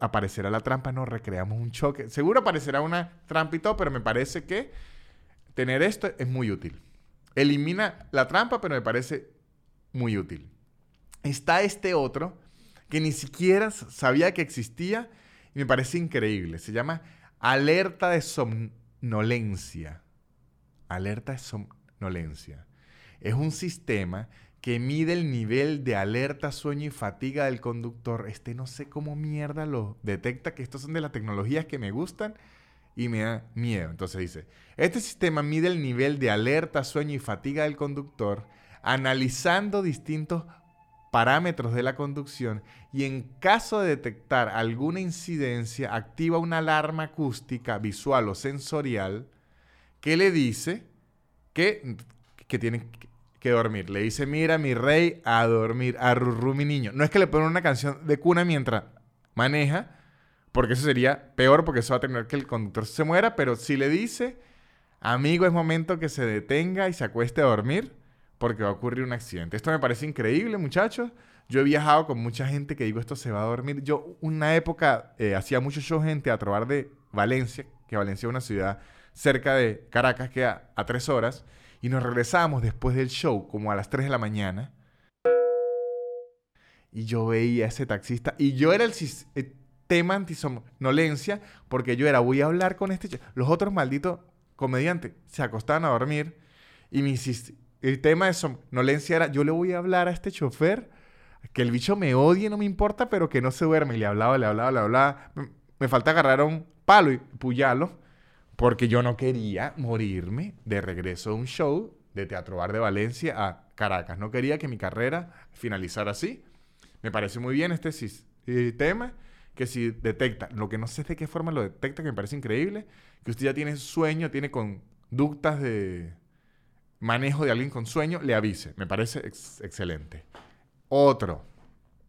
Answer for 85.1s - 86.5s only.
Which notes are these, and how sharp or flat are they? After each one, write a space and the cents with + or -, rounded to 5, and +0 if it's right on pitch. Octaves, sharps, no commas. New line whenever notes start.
B4 -25 F5 +0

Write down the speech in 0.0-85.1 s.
aparecerá la trampa, no recreamos un choque. Seguro aparecerá una trampa y todo, pero me parece que tener esto es muy útil. Elimina la trampa, pero me parece muy útil. Está este otro que ni siquiera sabía que existía y me parece increíble. Se llama alerta de somnolencia. Alerta de somnolencia. Es un sistema que mide el nivel de alerta, sueño y fatiga del conductor. Este no sé cómo mierda lo detecta, que estos son de las tecnologías que me gustan y me da miedo. Entonces dice, este sistema mide el nivel de alerta, sueño y fatiga del conductor analizando distintos parámetros de la conducción y en caso de detectar alguna incidencia activa una alarma acústica, visual o sensorial que le dice que, que tiene que dormir. Le dice, mira mi rey, a dormir, a rurru mi niño. No es que le ponga una canción de cuna mientras maneja, porque eso sería peor porque eso va a tener que el conductor se muera, pero si le dice, amigo, es momento que se detenga y se acueste a dormir, porque va a ocurrir un accidente. Esto me parece increíble, muchachos. Yo he viajado con mucha gente que digo esto se va a dormir. Yo una época eh, hacía muchos shows en Teatro Bar de Valencia, que Valencia es una ciudad cerca de Caracas, que a, a tres horas, y nos regresábamos después del show como a las 3 de la mañana,